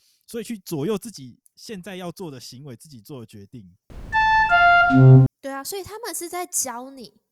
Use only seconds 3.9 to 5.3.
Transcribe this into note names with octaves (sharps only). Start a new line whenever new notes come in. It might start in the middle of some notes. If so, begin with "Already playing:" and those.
A5
F5
C3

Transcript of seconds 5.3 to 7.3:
对啊，所以他们是在教你，